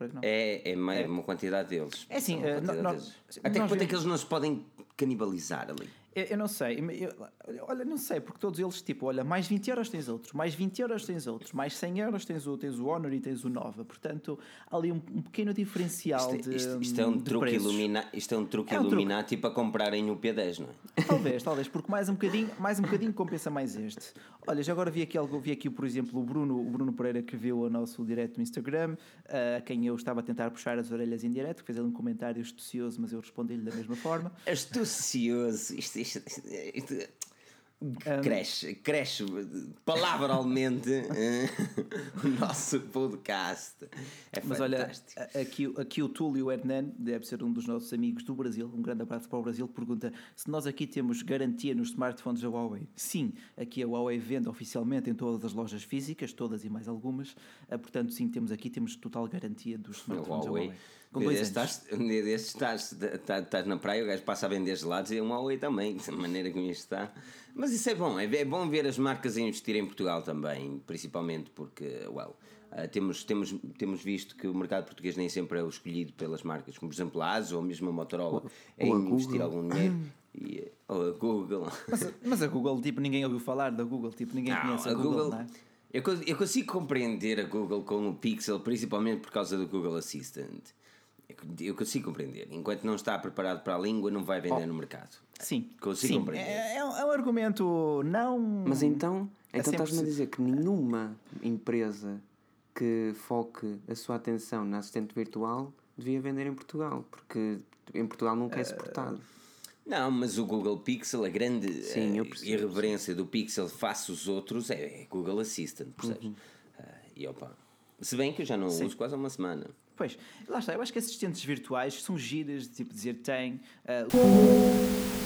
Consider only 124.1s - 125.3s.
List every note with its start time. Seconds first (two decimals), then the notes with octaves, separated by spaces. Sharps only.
124.14 B3
124.24 G3
124.33 G#3
124.43 B3